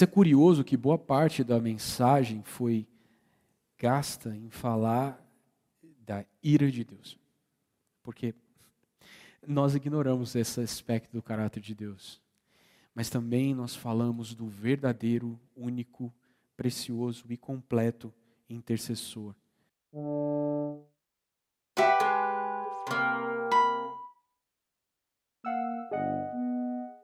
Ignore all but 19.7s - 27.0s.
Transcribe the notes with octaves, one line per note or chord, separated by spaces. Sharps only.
D3
G4 B4 E5 F#5
G#3
C3 A#3
B5
A#3 F5 F#5 E6
G1 G#4 D#5 F#5
B3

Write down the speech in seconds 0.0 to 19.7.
é curioso que boa parte da mensagem foi gasta em falar da ira de Deus. Porque nós ignoramos esse aspecto do caráter de Deus mas também nós falamos do verdadeiro, único, precioso e completo intercessor,